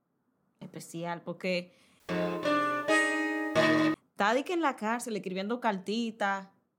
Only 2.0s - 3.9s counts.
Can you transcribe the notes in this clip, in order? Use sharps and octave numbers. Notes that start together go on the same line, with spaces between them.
F2 G#2
C3 D4
D#4 G#4
A2 D#3 D#4